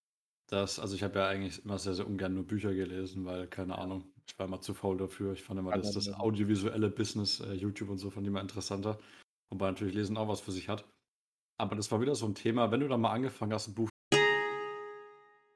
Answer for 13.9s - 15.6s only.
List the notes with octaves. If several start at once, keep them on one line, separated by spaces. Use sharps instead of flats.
G#4 A#5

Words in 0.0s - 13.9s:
Dass, also ich habe ja eigentlich immer sehr, sehr ungern nur Bücher gelesen, weil, keine Ahnung, ich war immer zu faul dafür. Ich fand immer das, das audiovisuelle Business, äh, YouTube und so, fand ich immer interessanter. Wobei natürlich Lesen auch was für sich hat. Aber das war wieder so ein Thema, wenn du dann mal angefangen hast, ein Buch